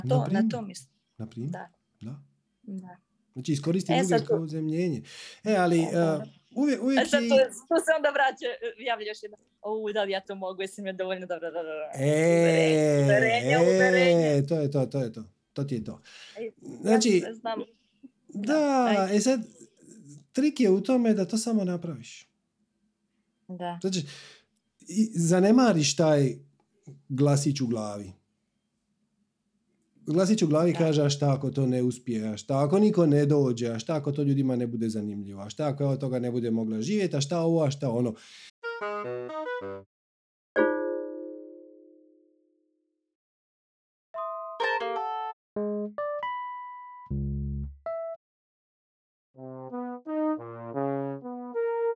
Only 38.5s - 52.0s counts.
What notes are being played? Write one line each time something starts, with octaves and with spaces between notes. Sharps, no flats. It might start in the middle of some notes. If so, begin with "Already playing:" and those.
A#4
G#3
B2
D#4
B4
G2
D#4 F4 G#4 C5 D5
E5 C6 D#6
G#4 A#4 C5 A5
A#3 G4 A4 F5
A4 F#5
G#3
D5
B5
C#2
E5
C3
B3
D#4
A#2
C#3
B3
A#4